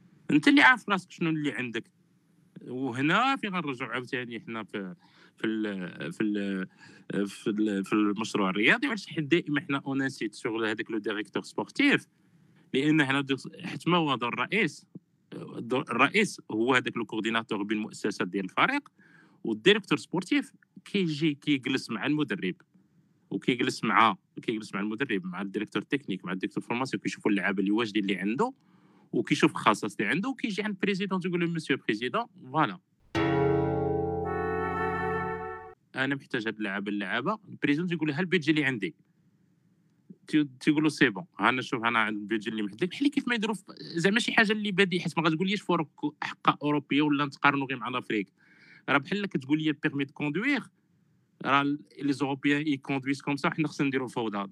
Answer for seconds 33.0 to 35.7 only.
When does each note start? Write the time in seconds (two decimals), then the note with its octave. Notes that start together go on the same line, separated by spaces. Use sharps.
33.15 F2 C#3 E4 G#4
34.22 F#4 A4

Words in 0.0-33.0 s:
انت اللي عارف راسك شنو اللي عندك. وهنا فين غنرجعوا عاوتاني حنا في في ال في ال في, ال في المشروع الرياضي وعلاش دائما حنا اونسيت شغل هذاك le directeur sportif لأن حنا حيت ما هو الرئيس الرئيس هو هذاك le coordinateur بين المؤسسات ديال الفريق وال directeur sportif كيجي كيجلس مع المدرب وكيجلس مع كيجلس مع المدرب مع ال directeur technique مع ال directeur formation كيشوفوا اللعابة اللي واجدين اللي عنده وكيشوف الخصائص اللي عنده وكيجي عند ال président تيقول له monsieur président voilà